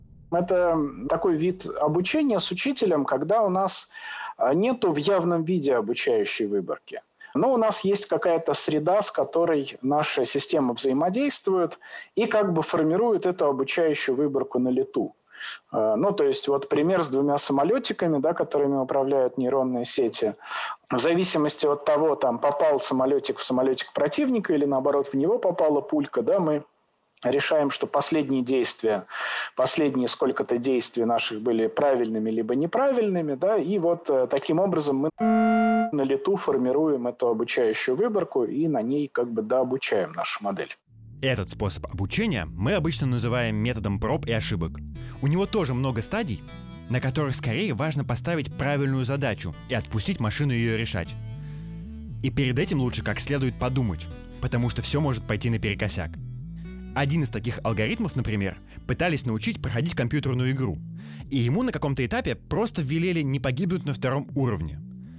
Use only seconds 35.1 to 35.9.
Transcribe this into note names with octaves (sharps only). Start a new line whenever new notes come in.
A3 F5